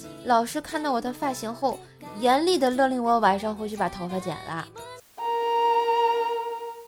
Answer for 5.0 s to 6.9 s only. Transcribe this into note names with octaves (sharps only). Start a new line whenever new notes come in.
A#4 A#5